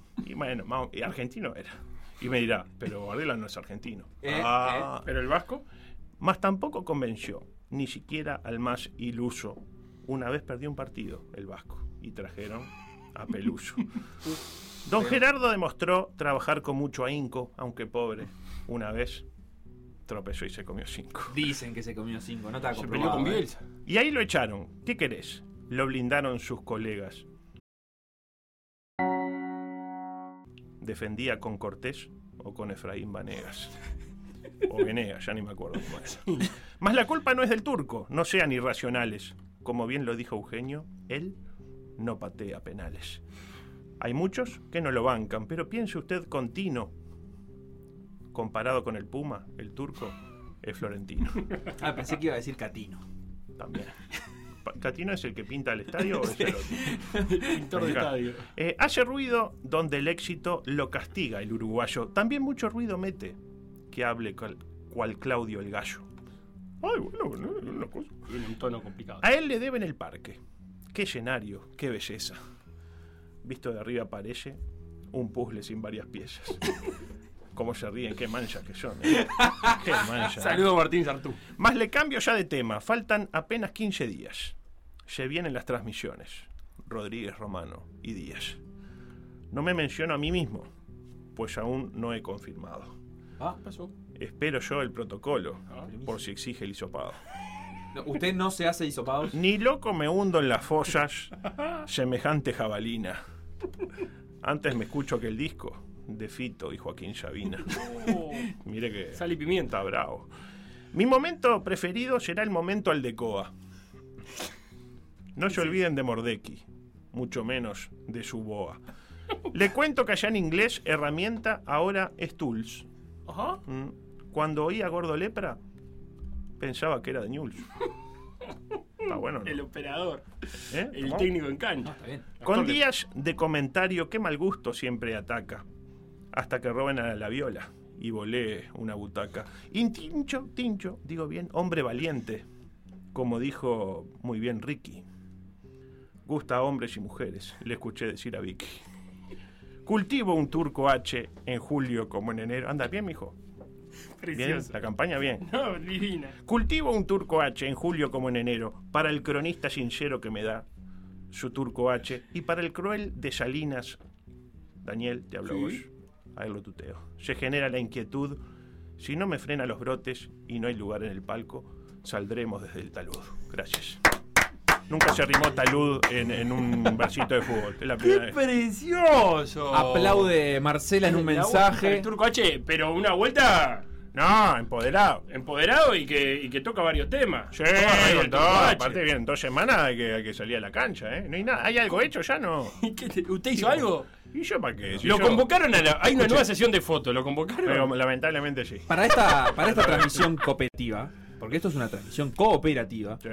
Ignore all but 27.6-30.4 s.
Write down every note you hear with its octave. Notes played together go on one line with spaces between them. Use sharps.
F#3 C#4 F#5 A#5 B6